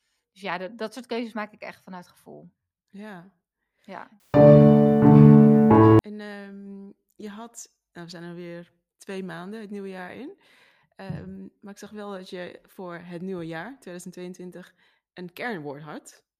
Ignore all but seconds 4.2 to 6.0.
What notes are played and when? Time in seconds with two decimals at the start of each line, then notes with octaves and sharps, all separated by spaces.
4.34 D3 A3 D5
5.02 D3 A3
5.70 A2 A3